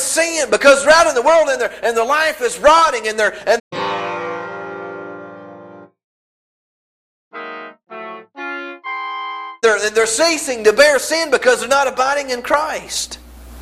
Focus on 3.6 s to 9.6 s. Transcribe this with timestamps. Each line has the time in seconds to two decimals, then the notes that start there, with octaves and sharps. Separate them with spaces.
3.72 G2 A#2 F3
7.33 D#3 F#3 G#3 A#3 D#4 E5
7.89 A2 F3 F#3 A3
8.36 C#4 F4
8.84 E4 G#4 G5 C6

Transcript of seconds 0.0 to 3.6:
sin, because they're out in the world and, and their life is rotting and they're, and,